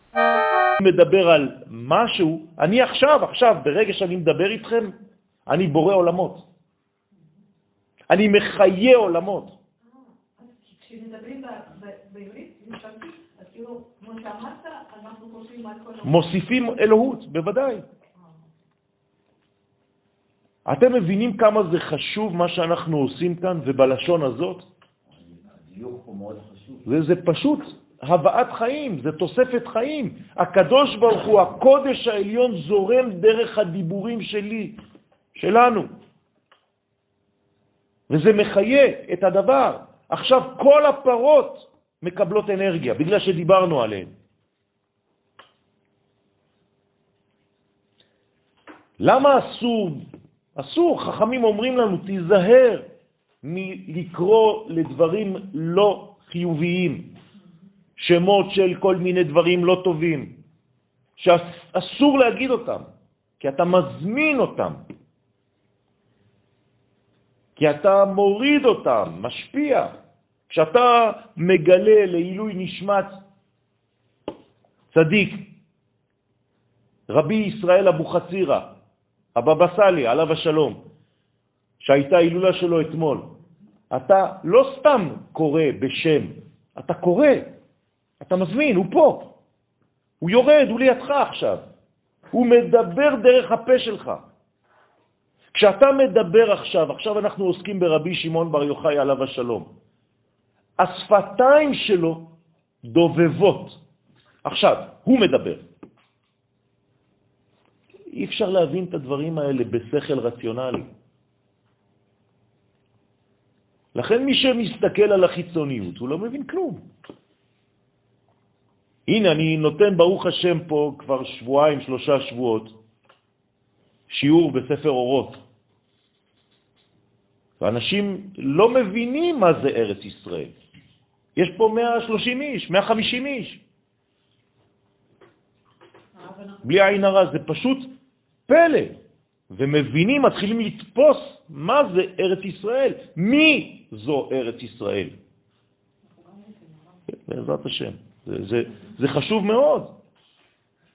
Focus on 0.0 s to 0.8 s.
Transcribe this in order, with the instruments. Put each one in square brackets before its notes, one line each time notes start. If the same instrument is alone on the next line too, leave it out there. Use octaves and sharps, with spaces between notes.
[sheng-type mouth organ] A#3 D#5 G5
A4
F#4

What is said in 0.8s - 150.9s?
מדבר על משהו, אני עכשיו, עכשיו, ברגע שאני מדבר איתכם, אני בורא עולמות. אני מחיה עולמות. מוסיפים אלוהות, בוודאי. אתם מבינים כמה זה חשוב מה שאנחנו עושים כאן, ובלשון הזאת? הדיוק הוא מאוד חשוב. זה, זה פשוט הבאת חיים, זה תוספת חיים. הקדוש ברוך הוא, הקודש העליון, זורם דרך הדיבורים שלי, שלנו. וזה מחיה את הדבר. עכשיו כל הפרות מקבלות אנרגיה, בגלל שדיברנו עליהן. למה אסור? אסור, חכמים אומרים לנו, תיזהר מלקרוא לדברים לא חיוביים, שמות של כל מיני דברים לא טובים, שאסור להגיד אותם, כי אתה מזמין אותם, כי אתה מוריד אותם, משפיע. כשאתה מגלה לעילוי נשמת צדיק, רבי ישראל אבו חצירה, הבבא סאלי, עליו השלום, שהייתה הילולה שלו אתמול, אתה לא סתם קורא בשם, אתה קורא, אתה מזמין, הוא פה, הוא יורד, הוא לידך עכשיו, הוא מדבר דרך הפה שלך. כשאתה מדבר עכשיו, עכשיו אנחנו עוסקים ברבי שמעון בר יוחאי עליו השלום, השפתיים שלו דובבות. עכשיו, הוא מדבר. אי אפשר להבין את הדברים האלה בשכל רציונלי. לכן מי שמסתכל על החיצוניות, הוא לא מבין כלום. הנה, אני נותן, ברוך השם, פה כבר שבועיים, שלושה שבועות, שיעור בספר אורות. ואנשים לא מבינים מה זה ארץ ישראל. יש פה 130 איש, 150 איש. בלי עין הרע, זה פשוט פלא. ומבינים, מתחילים לתפוס מה זה ארץ ישראל, מי זו ארץ ישראל. בעזרת השם. זה, זה, זה חשוב מאוד.